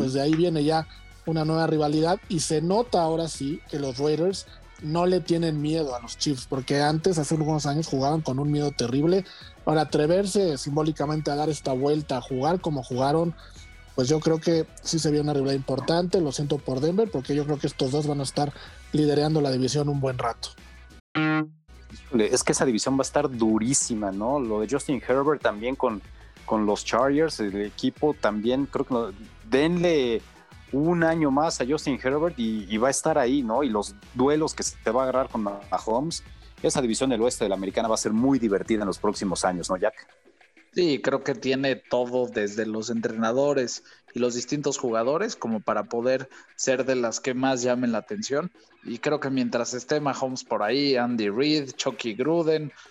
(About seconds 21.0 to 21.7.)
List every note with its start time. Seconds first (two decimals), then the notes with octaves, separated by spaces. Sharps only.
21.17 D#3